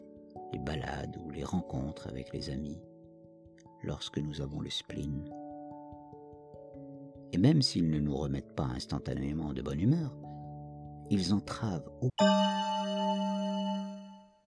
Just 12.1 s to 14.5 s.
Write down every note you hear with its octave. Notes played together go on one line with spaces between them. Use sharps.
G3 D#5 A5 F#7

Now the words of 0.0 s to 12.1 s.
les balades ou les rencontres avec les amis, lorsque nous avons le spleen. Et même s'ils ne nous remettent pas instantanément de bonne humeur, ils entravent au